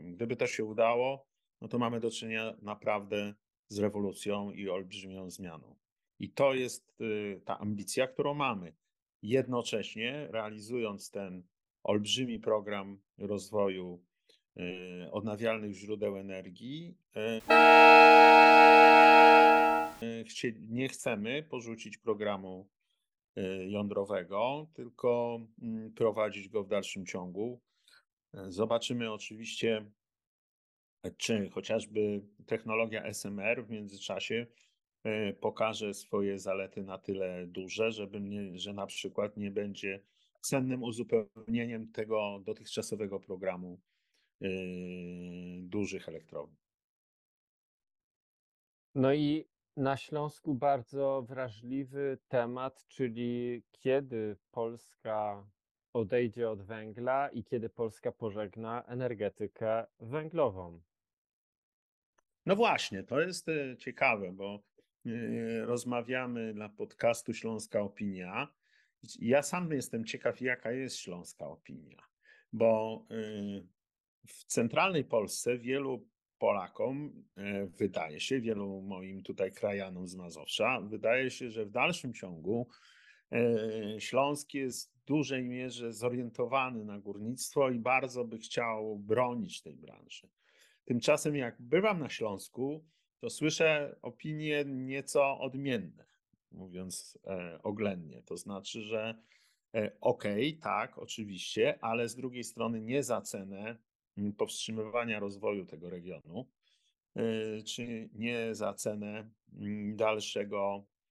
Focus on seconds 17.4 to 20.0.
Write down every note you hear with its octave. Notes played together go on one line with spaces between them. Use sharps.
A#3 D#4 A#4 E5 F#5 G#5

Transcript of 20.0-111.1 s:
y, nie chcemy porzucić programu jądrowego, tylko mm, prowadzić go w dalszym ciągu. Zobaczymy oczywiście, czy chociażby technologia SMR w międzyczasie E, pokaże swoje zalety na tyle duże, żeby mnie, że na przykład nie będzie cennym uzupełnieniem tego dotychczasowego programu dużych elektrowni. No i na Śląsku bardzo wrażliwy temat, czyli kiedy Polska odejdzie od węgla i kiedy Polska pożegna energetykę węglową. No właśnie, to jest e, ciekawe, bo Y, rozmawiamy dla podcastu Śląska Opinia. Ja sam jestem ciekaw, jaka jest śląska opinia, bo y, w centralnej Polsce wielu Polakom y, wydaje się, wielu moim tutaj krajanom z Mazowsza, wydaje się, że w dalszym ciągu Śląsk jest w dużej mierze zorientowany na górnictwo i bardzo by chciał bronić tej branży. Tymczasem, jak bywam na Śląsku, to słyszę opinie nieco odmienne, mówiąc e, oględnie. To znaczy, że e, okej, okay, tak, oczywiście, ale z drugiej strony nie za cenę powstrzymywania rozwoju tego regionu, e, czy nie za cenę mm, dalszego,